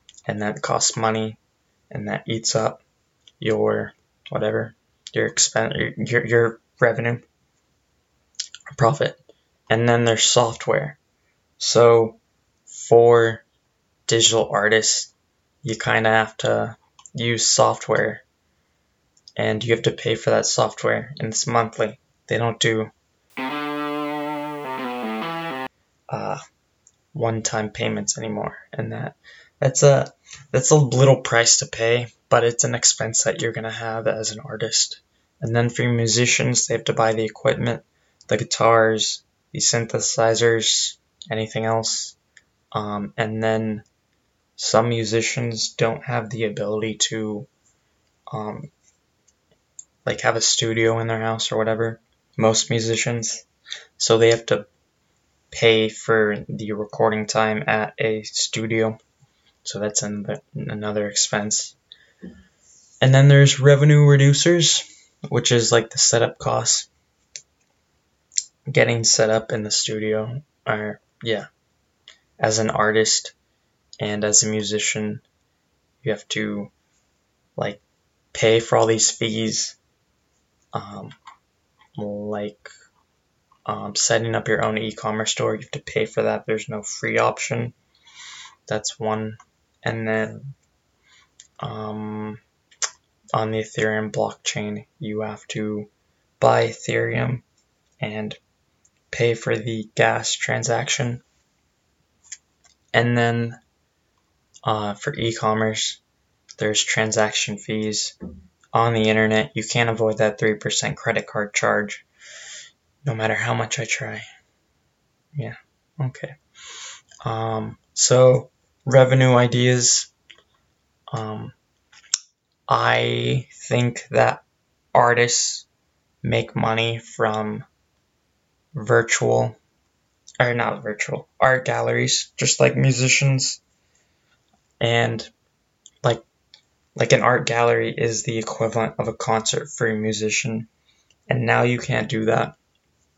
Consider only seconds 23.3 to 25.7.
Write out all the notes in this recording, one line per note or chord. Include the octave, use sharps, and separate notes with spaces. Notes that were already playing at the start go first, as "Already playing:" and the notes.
C3
D3
C3
C3
B2
A2
E3
C3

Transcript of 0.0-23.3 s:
and that costs money and that eats up your whatever your expense your, your revenue profit. And then there's software. So for digital artists you kind of have to use software and you have to pay for that software and it's monthly they don't do